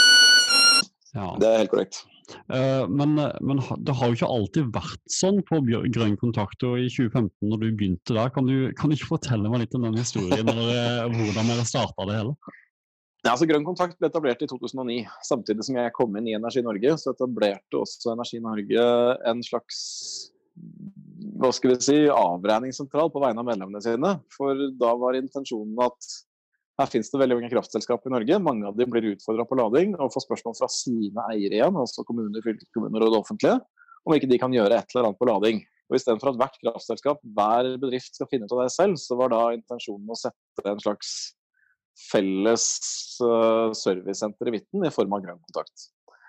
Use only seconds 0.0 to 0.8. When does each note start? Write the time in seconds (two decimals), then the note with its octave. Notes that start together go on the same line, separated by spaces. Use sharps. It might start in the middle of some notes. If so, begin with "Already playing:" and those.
Already playing: F#6
0.51 F6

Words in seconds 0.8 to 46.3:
Ja. Det er helt korrekt. Uh, men, men, det har jo ikke alltid vært sånn på Grønn Kontakt. og I 2015, når du begynte der, kan du, kan du ikke fortelle meg litt om den historien? eller hvordan dere starta det hele? Ja, altså Grønn Kontakt ble etablert i 2009. Samtidig som jeg kom inn i Energi Norge, så etablerte også Energi Norge en slags hva skal vi si, avregningssentral på vegne av medlemmene sine. For da var intensjonen at her finnes det veldig mange kraftselskap i Norge. Mange av dem blir utfordra på lading og får spørsmål fra sine eiere igjen, altså kommuner, fylkeskommuner og det offentlige, om ikke de kan gjøre et eller annet på lading. Og Istedenfor at hvert kraftselskap, hver bedrift skal finne ut av det selv, så var da intensjonen å sette en slags felles uh, servicesenter i midten i form av grønn kontakt.